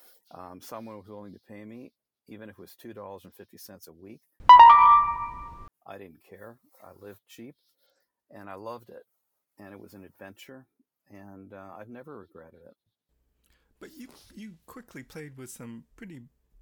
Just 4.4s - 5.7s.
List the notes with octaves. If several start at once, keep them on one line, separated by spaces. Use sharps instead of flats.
B5
A#5
D6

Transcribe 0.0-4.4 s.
Um, someone was willing to pay me, even if it was $2.50 a week.